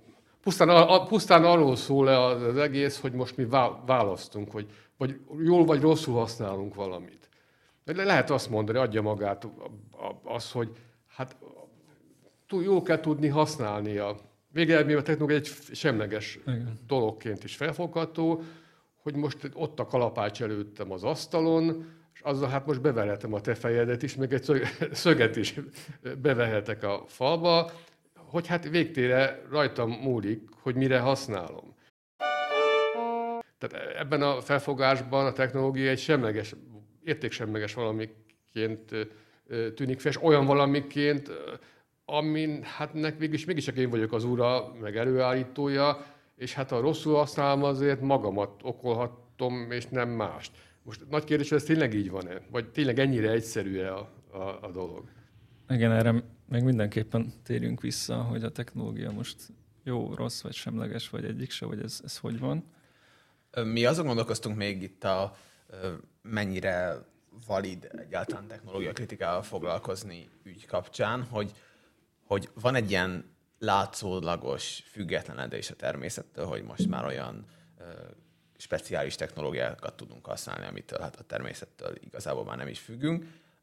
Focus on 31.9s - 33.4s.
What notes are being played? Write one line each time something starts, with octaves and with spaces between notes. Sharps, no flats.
D5 F#5
A4 D5
A#3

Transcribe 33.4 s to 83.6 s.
Tehát ebben a felfogásban a technológia egy semleges, értéksemleges valamiként tűnik fel, és olyan valamiként, amin hát nek mégis csak én vagyok az ura, meg előállítója, és hát ha rosszul használom, azért magamat okolhatom, és nem mást. Most nagy kérdés, hogy ez tényleg így van-e? Vagy tényleg ennyire egyszerű-e a, a, a dolog? Igen, erre meg mindenképpen térjünk vissza, hogy a technológia most jó, rossz, vagy semleges, vagy egyik se, vagy ez, ez hogy van. Mi azon gondolkoztunk még itt a mennyire valid egyáltalán technológia kritikával foglalkozni ügy kapcsán, hogy, hogy van egy ilyen látszólagos függetlenedés a természettől, hogy most már olyan speciális technológiákat tudunk használni, amitől hát a természettől igazából már nem is függünk,